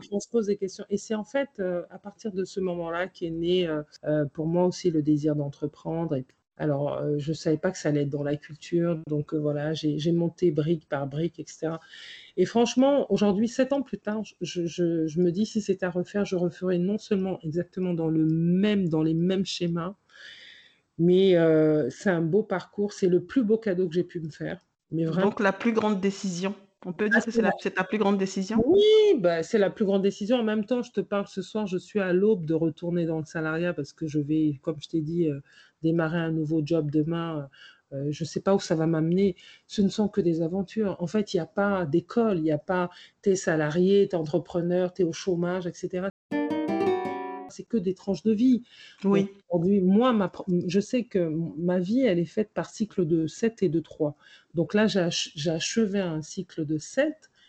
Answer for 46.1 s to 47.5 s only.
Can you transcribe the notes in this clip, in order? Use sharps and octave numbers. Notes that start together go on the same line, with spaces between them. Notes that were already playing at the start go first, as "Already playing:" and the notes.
A#3 D4
D#4
G3 E4
G4
F#4
C#4